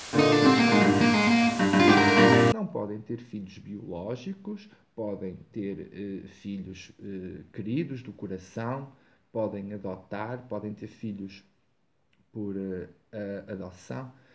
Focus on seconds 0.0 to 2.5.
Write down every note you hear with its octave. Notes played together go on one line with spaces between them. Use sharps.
A#2 D3
D#4
D4
G#2 C3 C4
A#3
A#2
G#2 G#3
G2
G#2
A#3
G#3
A#3
G2
G2
F4
G#2 G4
A#4
A#4
G2 A#2
C3
A#2